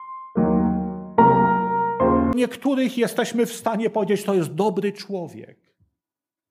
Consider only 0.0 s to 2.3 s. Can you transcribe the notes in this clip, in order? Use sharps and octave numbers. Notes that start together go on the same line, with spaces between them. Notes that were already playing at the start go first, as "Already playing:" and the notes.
Already playing: C6
D#2 D#3 F#3 A#3
C2 C3 F#3 A#3 A#4 A#5
D#2 C#3 F3 C5 C6